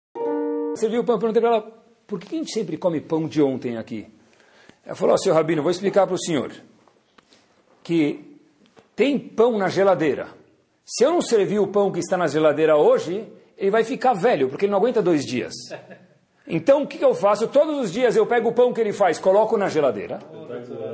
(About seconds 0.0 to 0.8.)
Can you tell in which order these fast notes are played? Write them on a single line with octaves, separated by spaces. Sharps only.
A#4 D5 D4